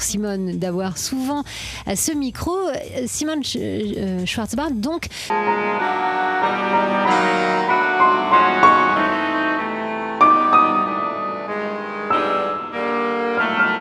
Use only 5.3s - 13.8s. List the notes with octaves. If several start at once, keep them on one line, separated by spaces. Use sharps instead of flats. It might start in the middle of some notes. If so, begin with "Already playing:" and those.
Already playing: A#2 F3 G#3 A5
A#5
F#3 A#3 D4 F#4
E2 B2 G3 A#5
A#5
D#2 D#3 F#3 A#3 D#4 B5
F#3 A3 D4 F#4 B5
C6
F3 G#3 C#4 F#4 C6
C#6
E3 A3 C4 D#4
C3 E3 A3
G3 B3 D#4 D6
D#6
E3 A3 D4
G2 D#3 G#3
D3 G3 B3 D#4 G#4 E6
D3 G3 A#3
A2 F#3 A3 F6
F6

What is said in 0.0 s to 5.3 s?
Simone d'avoir souvent à ce micro. Euh, Simone Sch- Schwarzbart, donc,